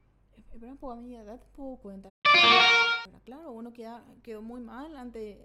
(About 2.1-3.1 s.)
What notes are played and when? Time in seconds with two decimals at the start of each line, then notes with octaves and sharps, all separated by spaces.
2.26 D5
2.35 F4
2.43 A#3
2.52 F#4
2.61 A#4